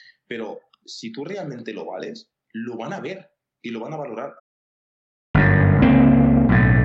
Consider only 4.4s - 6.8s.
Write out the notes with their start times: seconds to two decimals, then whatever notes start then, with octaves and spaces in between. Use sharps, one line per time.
5.34 G1 F#2
5.82 C#2 A#3 C4
6.49 B1 A2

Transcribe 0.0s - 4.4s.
pero si tú realmente lo vales, lo van a ver y lo van a valorar.